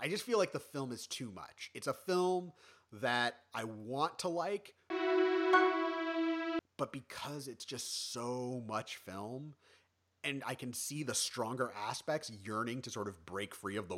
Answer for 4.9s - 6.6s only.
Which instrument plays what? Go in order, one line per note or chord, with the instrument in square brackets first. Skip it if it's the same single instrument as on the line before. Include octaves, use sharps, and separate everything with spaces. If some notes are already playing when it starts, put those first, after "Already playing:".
Already playing: [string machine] E4 F#4
[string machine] E4 [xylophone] F#5 C#6 F#6